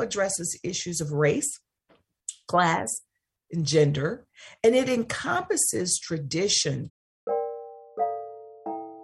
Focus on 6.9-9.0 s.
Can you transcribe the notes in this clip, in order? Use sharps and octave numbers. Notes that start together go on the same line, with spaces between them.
A#4 D5 G5 C6
A4 D5 F5 A#5
E4 A4 E5 G5 A#5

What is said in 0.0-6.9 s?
addresses issues of race, class, and gender, and it encompasses tradition,